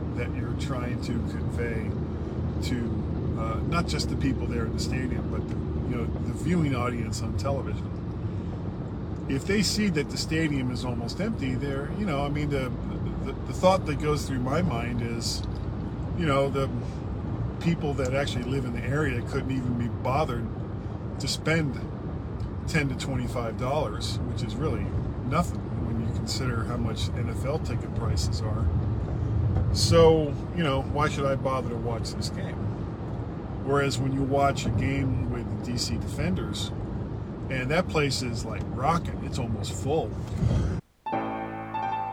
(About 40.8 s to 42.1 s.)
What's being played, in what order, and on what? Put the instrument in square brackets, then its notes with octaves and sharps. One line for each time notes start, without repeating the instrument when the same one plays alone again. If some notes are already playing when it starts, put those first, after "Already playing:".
[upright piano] A5
A1 A2 E3 G5
A5
G5
A5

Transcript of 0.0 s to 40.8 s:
that you're trying to convey to uh, not just the people there in the stadium, but the, you know the viewing audience on television. If they see that the stadium is almost empty, they're you know I mean the, the the thought that goes through my mind is, you know the people that actually live in the area couldn't even be bothered to spend 10 to 25 dollars which is really nothing when you consider how much NFL ticket prices are so you know why should I bother to watch this game whereas when you watch a game with the DC Defenders and that place is like rocking it's almost full